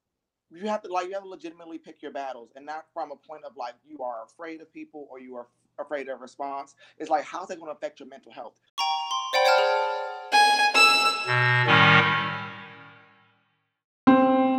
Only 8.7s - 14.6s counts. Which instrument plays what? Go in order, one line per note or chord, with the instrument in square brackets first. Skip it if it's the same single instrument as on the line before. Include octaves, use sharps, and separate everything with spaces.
[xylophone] G5 A#5 C#6
C6
C5 D5 F#5 G5 B5
C#5 D5 F#5 G5 A5 F6
G#4
[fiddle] G#5
E6
[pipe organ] B2
A2 D#3 G3 C#4
[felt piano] C4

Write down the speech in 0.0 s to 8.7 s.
you have to like you have to legitimately pick your battles, and not from a point of like you are afraid of people or you are afraid of response. It's like how's that going to affect your mental health?